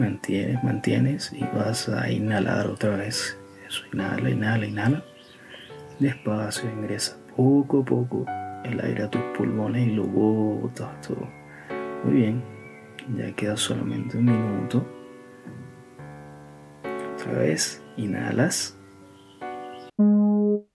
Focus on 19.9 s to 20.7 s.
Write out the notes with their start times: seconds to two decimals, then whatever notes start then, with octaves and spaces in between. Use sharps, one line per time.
19.99 G#3